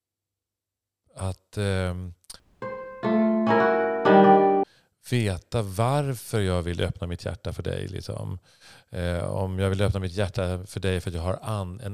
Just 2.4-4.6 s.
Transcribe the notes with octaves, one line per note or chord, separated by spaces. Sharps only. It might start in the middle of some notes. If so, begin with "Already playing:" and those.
C5
A3 F4
C#4 E4 A#4
F#4
D#3 G3 D4
D5